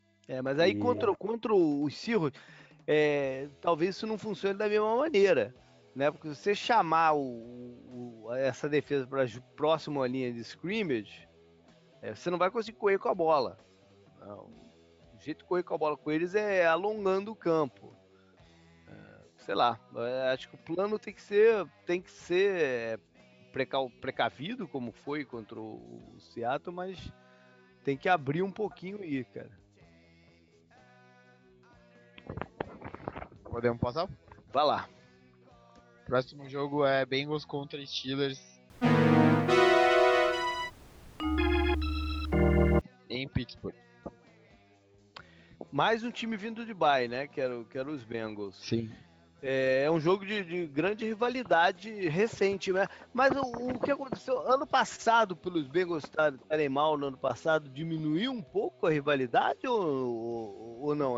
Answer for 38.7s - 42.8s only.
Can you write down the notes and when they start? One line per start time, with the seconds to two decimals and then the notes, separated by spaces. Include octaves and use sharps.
38.81 A2 D#3 A#3 B3
39.47 F4 F#4 B4 D#5 E5 F#5
40.32 B5
41.20 D2 D#4
41.38 F4 G#5
41.82 E6
42.33 D2 D#3 G3 F4